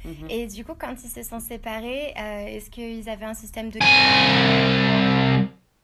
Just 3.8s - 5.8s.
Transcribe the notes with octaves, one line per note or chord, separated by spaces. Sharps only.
C2 G#5